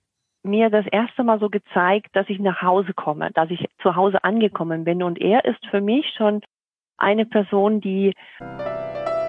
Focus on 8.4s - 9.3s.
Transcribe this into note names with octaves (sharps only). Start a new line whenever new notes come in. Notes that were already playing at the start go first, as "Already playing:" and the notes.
Already playing: C3 E3 G3 B3 F5
D5
E5
D5
E5